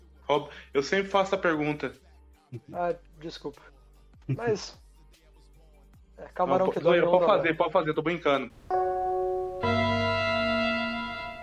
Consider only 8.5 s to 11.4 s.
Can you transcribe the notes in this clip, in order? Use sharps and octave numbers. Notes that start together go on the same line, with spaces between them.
F#4 C#5
G1 A#3 E5 F5 B5